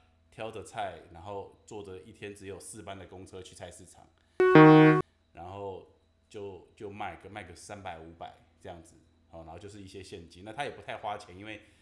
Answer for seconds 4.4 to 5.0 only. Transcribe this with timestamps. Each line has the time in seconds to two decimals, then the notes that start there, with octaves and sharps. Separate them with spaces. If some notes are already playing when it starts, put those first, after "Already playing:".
Already playing: F#4
4.55 D#3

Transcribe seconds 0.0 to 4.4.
挑着菜，然后坐着一天只有四班的公车去菜市场，